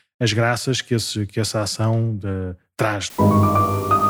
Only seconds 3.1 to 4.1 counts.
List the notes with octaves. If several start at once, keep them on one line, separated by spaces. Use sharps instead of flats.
G#1 G2 D#3 G#3 B5
C#6
D6
D6
D#6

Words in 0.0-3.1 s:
as graças que, esse, que essa ação de, traz.